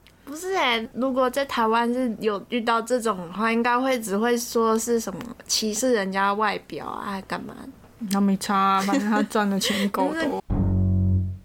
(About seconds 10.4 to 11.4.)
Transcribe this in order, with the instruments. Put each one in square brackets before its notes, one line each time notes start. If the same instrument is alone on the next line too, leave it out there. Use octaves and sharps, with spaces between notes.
[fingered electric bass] F#1 F#2 F#3